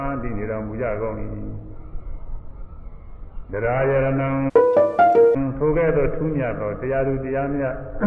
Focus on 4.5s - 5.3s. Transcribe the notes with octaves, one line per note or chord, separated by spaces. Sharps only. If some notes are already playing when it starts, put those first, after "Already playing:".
B4
D5
F5
A#4